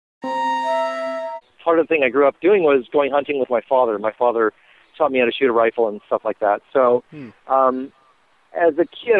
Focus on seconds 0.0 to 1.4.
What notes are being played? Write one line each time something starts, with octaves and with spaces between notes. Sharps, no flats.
C4 A#5
E5